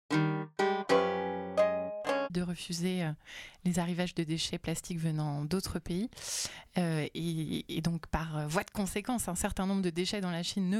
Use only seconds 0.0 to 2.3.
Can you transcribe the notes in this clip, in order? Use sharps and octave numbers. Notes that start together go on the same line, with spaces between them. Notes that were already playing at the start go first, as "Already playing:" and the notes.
D3 D#3 G3
G3 G#3 G4
F#2 F3 C#4 G4 B4 C#6
G#3 D#5
D3 G#3 C#4